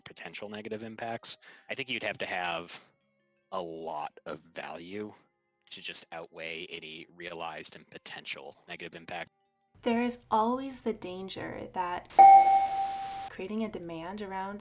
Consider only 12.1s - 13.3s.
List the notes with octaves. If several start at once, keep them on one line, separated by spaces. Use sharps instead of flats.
G5